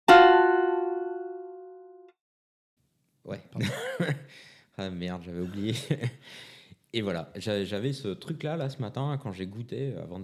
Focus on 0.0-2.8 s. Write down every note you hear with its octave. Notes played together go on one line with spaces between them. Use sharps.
F4 F#4 A5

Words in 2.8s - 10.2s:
Ouais. Pardon. ah merde, j'avais oublié. Et voilà, j'a- j'avais ce truc-là là ce matin quand j'ai goûté euh, avant de